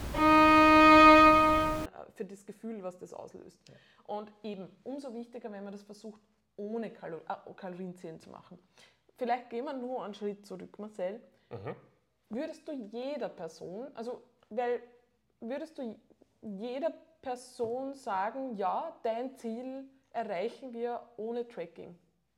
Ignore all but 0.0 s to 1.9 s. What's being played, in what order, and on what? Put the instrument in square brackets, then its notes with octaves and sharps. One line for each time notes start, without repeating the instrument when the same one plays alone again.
[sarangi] D#4